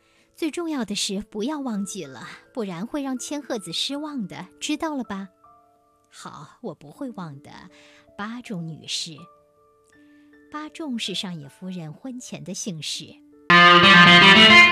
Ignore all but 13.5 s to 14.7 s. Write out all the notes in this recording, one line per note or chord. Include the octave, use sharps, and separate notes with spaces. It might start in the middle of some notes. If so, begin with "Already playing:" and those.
Already playing: F3
G3
F3
F3
G3
A3
F4